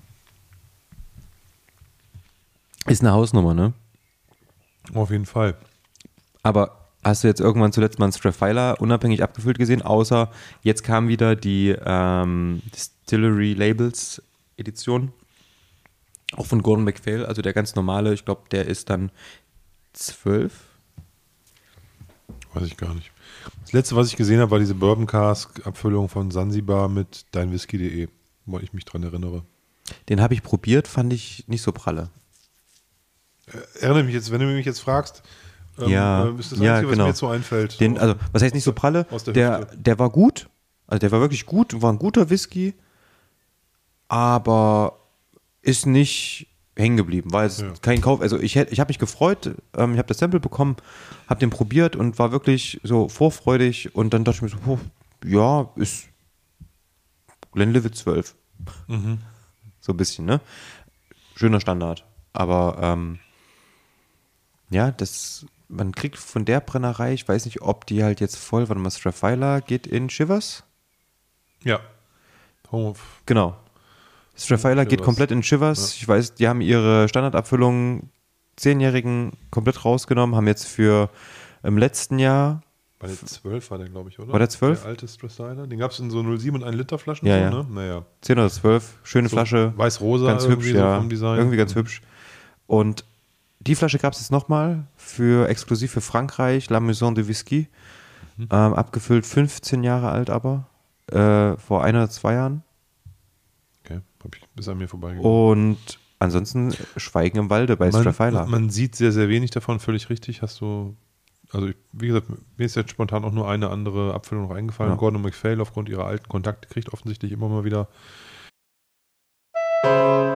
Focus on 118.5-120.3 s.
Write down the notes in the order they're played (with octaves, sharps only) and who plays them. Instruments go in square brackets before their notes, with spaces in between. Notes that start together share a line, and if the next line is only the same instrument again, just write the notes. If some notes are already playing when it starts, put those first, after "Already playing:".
[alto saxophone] E5
[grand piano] C#3 C5 B5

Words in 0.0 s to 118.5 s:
Ist eine Hausnummer, ne? Auf jeden Fall. Aber hast du jetzt irgendwann zuletzt mal einen Straffiler unabhängig abgefüllt gesehen? Außer jetzt kam wieder die ähm, Distillery Labels Edition. Auch von Gordon MacPhail, also der ganz normale, ich glaube, der ist dann 12. Weiß ich gar nicht. Das letzte, was ich gesehen habe, war diese Bourbon Cask Abfüllung von Sansibar mit deinwhisky.de, wo ich mich dran erinnere. Den habe ich probiert, fand ich nicht so pralle. Erinnere mich jetzt, wenn du mich jetzt fragst, ähm, Ja, äh, ist das ja, Einzige, was genau. mir jetzt so einfällt. Den, also, was heißt nicht so pralle? Aus der Der, der war gut. Also, der war wirklich gut, war ein guter Whisky, aber ist nicht hängen geblieben. War jetzt Ja. kein Kauf. Also, ich, ich habe mich gefreut. Ähm, ich habe das Sample bekommen, habe den probiert und war wirklich so vorfreudig. Und dann dachte ich mir so, puh, ja, ist Glenlivet 12. Mhm. So ein bisschen, ne? Schöner Standard. Aber ähm, ja, das, man kriegt von der Brennerei, ich weiß nicht, ob die halt jetzt voll, warte mal, Strafila geht in Shivers? ja. Home of, Genau. Strafila geht komplett in Shivers. Ich weiß, die haben ihre Standardabfüllung Zehnjährigen komplett rausgenommen, haben jetzt für im letzten Jahr, war der 12 war der, glaube ich, oder? War der 12? Der alte Strassiler. Den gab es in so 07 und 1 Liter Flaschen. Ja, so, ja. Ne? Naja. 10 oder 12, schöne So Flasche. weiß-rosa Ganz hübsch, so ja. Design. Irgendwie ganz hübsch. Und die Flasche gab es jetzt nochmal für exklusiv für Frankreich, La Maison de Whisky. Mhm. Ähm, abgefüllt, 15 Jahre alt aber. Äh, vor ein oder zwei Jahren. Okay, hab ich bis an mir vorbeigegangen. Und ansonsten Schweigen im Walde bei Strafila. man, man sieht sehr, sehr wenig davon, völlig richtig. Hast du, also ich, wie gesagt, mir ist jetzt spontan auch nur eine andere Abfüllung noch eingefallen. Ja. Gordon und MacPhail aufgrund ihrer alten Kontakte kriegt offensichtlich immer mal wieder